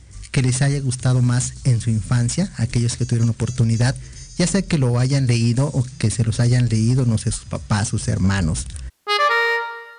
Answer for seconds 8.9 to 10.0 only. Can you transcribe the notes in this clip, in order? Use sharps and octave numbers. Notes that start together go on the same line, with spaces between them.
G#4
D5
A#4